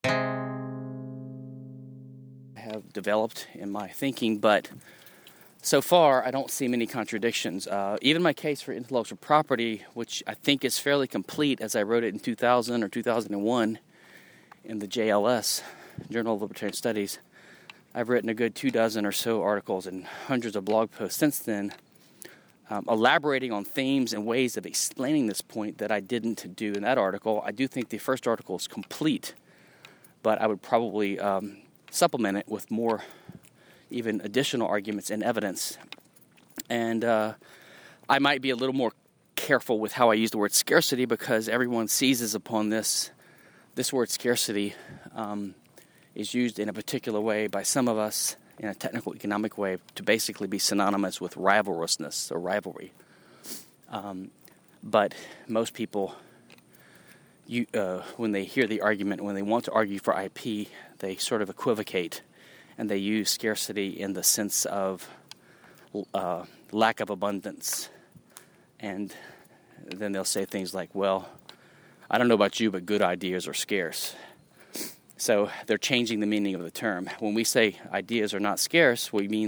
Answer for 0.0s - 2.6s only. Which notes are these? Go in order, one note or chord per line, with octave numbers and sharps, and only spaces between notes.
C3 G#3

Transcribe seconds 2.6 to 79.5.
have developed in my thinking, but so far I don't see many contradictions. Uh, even my case for intellectual property, which I think is fairly complete as I wrote it in 2000 or 2001 in the JLS, Journal of Libertarian Studies, I've written a good two dozen or so articles and hundreds of blog posts since then. Um, elaborating on themes and ways of explaining this point that I didn't do in that article. I do think the first article is complete but I would probably um, supplement it with more, even additional arguments and evidence. And uh, I might be a little more careful with how I use the word scarcity because everyone seizes upon this. This word scarcity um, is used in a particular way by some of us in a technical economic way to basically be synonymous with rivalrousness or rivalry. Um, but most people you, uh, when they hear the argument, when they want to argue for IP, they sort of equivocate and they use scarcity in the sense of uh, lack of abundance. And then they'll say things like, well, I don't know about you, but good ideas are scarce. So they're changing the meaning of the term. When we say ideas are not scarce, we mean